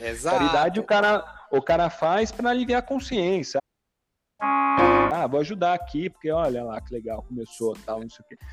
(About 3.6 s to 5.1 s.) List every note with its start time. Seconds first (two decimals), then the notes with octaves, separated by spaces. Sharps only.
4.41 G#3 C#4
4.77 G#1 F4